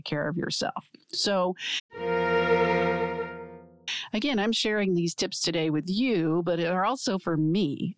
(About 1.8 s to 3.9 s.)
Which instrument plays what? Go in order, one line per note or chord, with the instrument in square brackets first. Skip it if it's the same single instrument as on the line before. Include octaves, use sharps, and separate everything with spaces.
[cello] E2 F3 [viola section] A#4